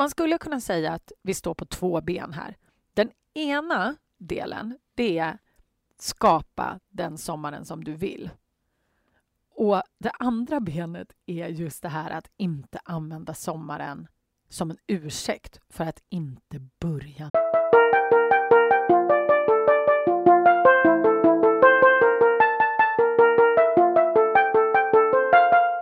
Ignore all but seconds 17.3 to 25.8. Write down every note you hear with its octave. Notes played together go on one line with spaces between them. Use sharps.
E5
E5
A#4
G5
A#4
G5
A#4
G5
F4
D5
D5
A4
D5
D5
F4
F4
F5
C5
E4
A4
E4
A4
C5
C5
A#4
A#4
A5
A5
A5
A#4
A#4
A#4
E5
F4
E5
A4
G5
A4
G5
A4
C5
F5
F5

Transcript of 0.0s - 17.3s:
man skulle kunna säga att vi står på två ben här. Den ena delen, det är skapa den sommaren som du vill. Och det andra benet är just det här att inte använda sommaren som en ursäkt för att inte börja